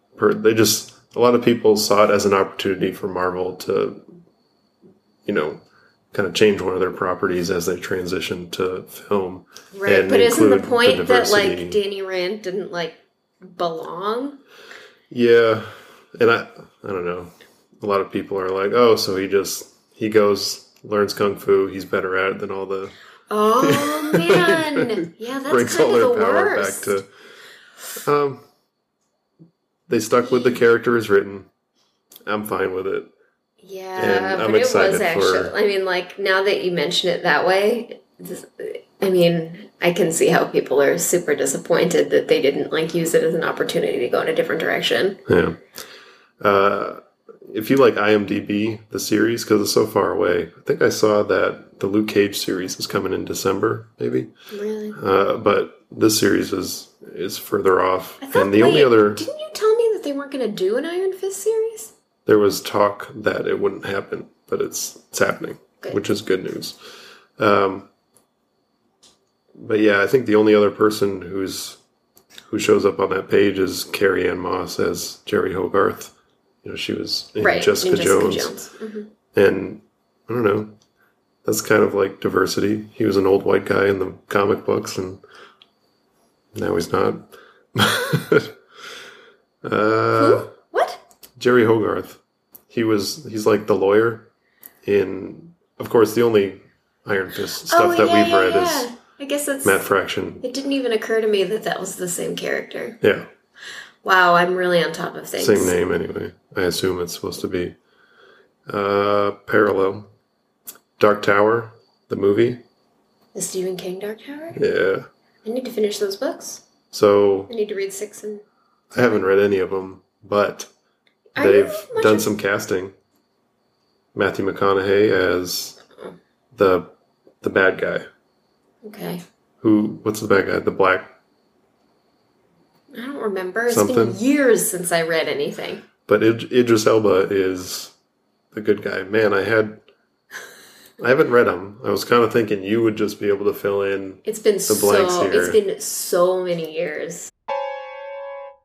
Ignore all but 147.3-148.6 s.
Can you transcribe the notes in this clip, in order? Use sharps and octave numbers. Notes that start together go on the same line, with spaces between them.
C5 C#5 G#5 A5 B5